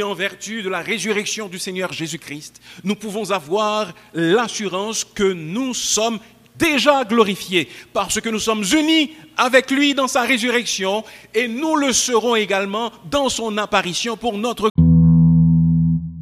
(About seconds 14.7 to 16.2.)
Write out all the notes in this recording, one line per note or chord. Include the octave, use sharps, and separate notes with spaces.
E2